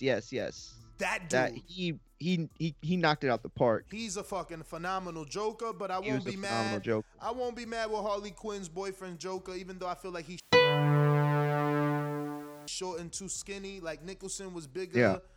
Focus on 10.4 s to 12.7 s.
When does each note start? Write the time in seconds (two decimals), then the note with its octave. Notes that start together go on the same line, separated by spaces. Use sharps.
10.53 D3 B4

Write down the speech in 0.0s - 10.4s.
Yes, yes. That dude. That he he he he knocked it out the park. He's a fucking phenomenal Joker, but I He won't be mad. Joker. I won't be mad with Harley Quinn's boyfriend Joker, even though I feel like he's